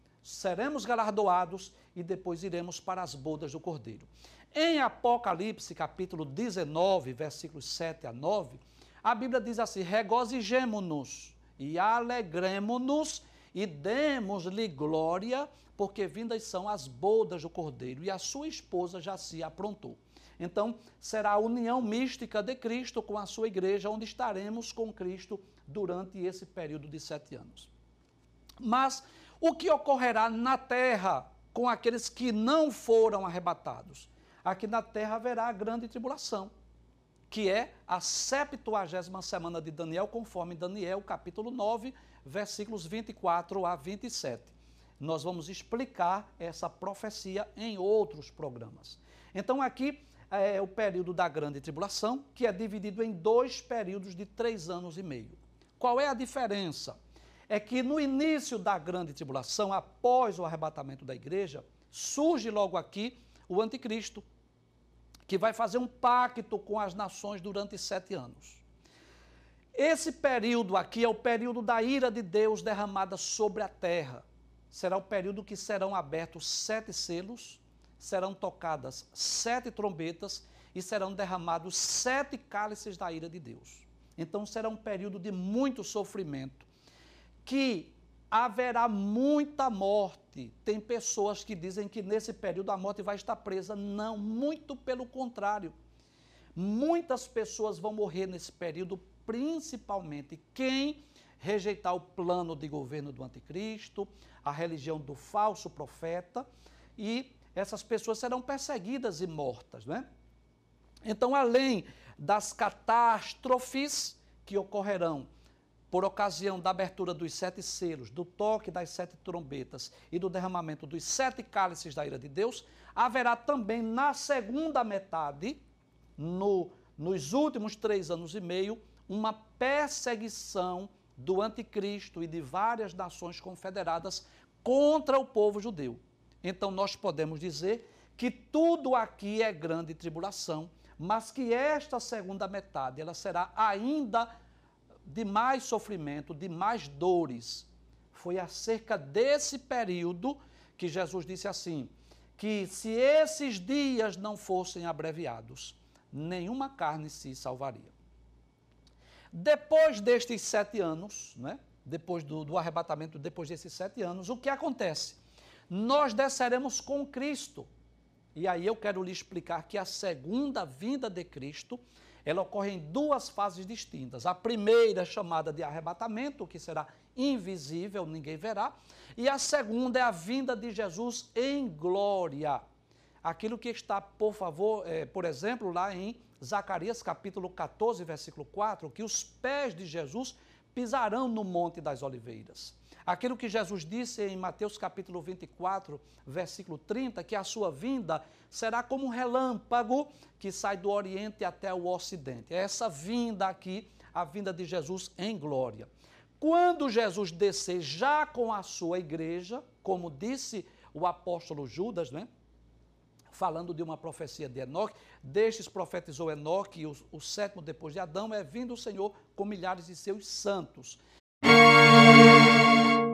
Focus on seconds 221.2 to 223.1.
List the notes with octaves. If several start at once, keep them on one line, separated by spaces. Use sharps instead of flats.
D3 A#3 F5 C#6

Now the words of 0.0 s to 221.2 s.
Seremos galardoados e depois iremos para as bodas do Cordeiro. Em Apocalipse, capítulo 19, versículos 7 a 9, a Bíblia diz assim: regozijemo-nos e alegremo-nos e demos-lhe glória, porque vindas são as bodas do cordeiro, e a sua esposa já se aprontou. Então, será a união mística de Cristo com a sua igreja, onde estaremos com Cristo durante esse período de sete anos. Mas o que ocorrerá na terra com aqueles que não foram arrebatados? Aqui na terra haverá a grande tribulação, que é a 70 semana de Daniel, conforme Daniel, capítulo 9, versículos 24 a 27. Nós vamos explicar essa profecia em outros programas. Então, aqui é o período da grande tribulação, que é dividido em dois períodos de três anos e meio. Qual é a diferença? É que no início da grande tribulação, após o arrebatamento da igreja, surge logo aqui o anticristo, que vai fazer um pacto com as nações durante sete anos. Esse período aqui é o período da ira de Deus derramada sobre a terra. Será o período que serão abertos sete selos, serão tocadas sete trombetas e serão derramados sete cálices da ira de Deus. Então será um período de muito sofrimento, que haverá muita morte. Tem pessoas que dizem que nesse período a morte vai estar presa. Não, muito pelo contrário. Muitas pessoas vão morrer nesse período, principalmente quem rejeitar o plano de governo do anticristo, a religião do falso profeta, e essas pessoas serão perseguidas e mortas, né? Então, além das catástrofes que ocorrerão por ocasião da abertura dos sete selos, do toque das sete trombetas e do derramamento dos sete cálices da ira de Deus, haverá também na segunda metade, no, nos últimos três anos e meio, uma perseguição do anticristo e de várias nações confederadas contra o povo judeu. Então nós podemos dizer que tudo aqui é grande tribulação, mas que esta segunda metade ela será ainda de mais sofrimento, de mais dores. Foi acerca desse período que Jesus disse assim: que se esses dias não fossem abreviados, nenhuma carne se salvaria. Depois destes sete anos, né, depois do, do arrebatamento, depois desses sete anos, o que acontece? Nós desceremos com Cristo. E aí eu quero lhe explicar que a segunda vinda de Cristo ela ocorre em duas fases distintas. A primeira é chamada de arrebatamento, que será invisível, ninguém verá. E a segunda é a vinda de Jesus em glória. Aquilo que está, por favor, é, por exemplo, lá em Zacarias capítulo 14, versículo 4, que os pés de Jesus pisarão no Monte das Oliveiras. Aquilo que Jesus disse em Mateus capítulo 24, versículo 30, que a sua vinda será como um relâmpago que sai do Oriente até o Ocidente. É essa vinda aqui, a vinda de Jesus em glória. Quando Jesus descer já com a sua igreja, como disse o apóstolo Judas, né? falando de uma profecia de Enoque, destes profetizou Enoque, o, o sétimo depois de Adão, é vindo o Senhor com milhares de seus santos.